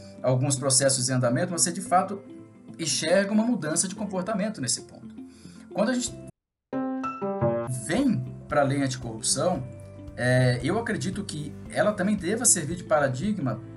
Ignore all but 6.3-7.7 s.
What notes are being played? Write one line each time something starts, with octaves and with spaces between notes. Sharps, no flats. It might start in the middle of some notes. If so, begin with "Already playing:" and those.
C4
E6
G3
A#2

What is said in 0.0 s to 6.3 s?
alguns processos em andamento, mas você, de fato, enxerga uma mudança de comportamento nesse ponto. Quando a gente